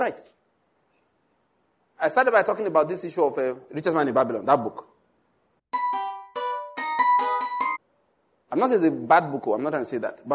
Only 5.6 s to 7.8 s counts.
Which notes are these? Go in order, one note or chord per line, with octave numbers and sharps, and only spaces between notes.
B5
G4
B4 D5
D#4 A#5
B5
G#4 B4 D#5 B5
B5
D#4 C6